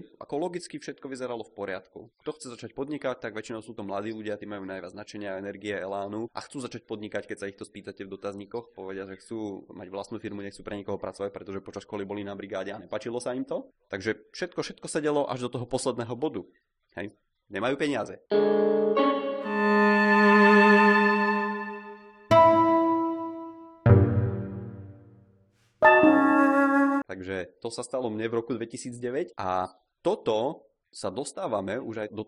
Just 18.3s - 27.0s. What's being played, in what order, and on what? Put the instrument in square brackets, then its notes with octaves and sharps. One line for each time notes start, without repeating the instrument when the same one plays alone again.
[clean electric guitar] D3 G#3
C#4 D4 C#5
[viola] G#3 A5
[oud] E4
[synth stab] G2 A#2
[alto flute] F#4 [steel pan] D#5 A5
[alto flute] C#4 [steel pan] D#4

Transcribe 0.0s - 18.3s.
ako logicky všetko vyzeralo v poriadku. Kto chce začať podnikať, tak väčšinou sú to mladí ľudia, tí majú najviac značenia, energie, elánu a chcú začať podnikať, keď sa ich to spýtate v dotazníkoch, povedia, že chcú mať vlastnú firmu, nechcú pre nikoho pracovať, pretože počas školy boli na brigáde a nepačilo sa im to. Takže všetko, všetko sedelo až do toho posledného bodu. Hej nemajú peniaze.